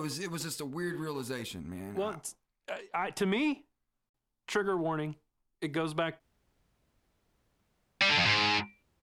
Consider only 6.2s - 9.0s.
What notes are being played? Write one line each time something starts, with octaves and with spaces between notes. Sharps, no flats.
G3
D3
F2
G#2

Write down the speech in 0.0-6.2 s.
was, it was just a weird realization, man. Well, I, I, to me, trigger warning. It goes back